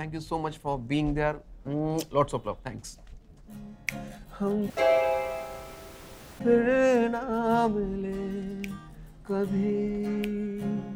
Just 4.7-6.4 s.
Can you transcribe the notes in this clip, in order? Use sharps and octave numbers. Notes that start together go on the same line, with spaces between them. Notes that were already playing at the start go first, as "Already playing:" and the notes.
E4 G4 G#4 C5 C#5 E5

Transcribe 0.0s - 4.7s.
thank you so much for being there lots of love thanks हम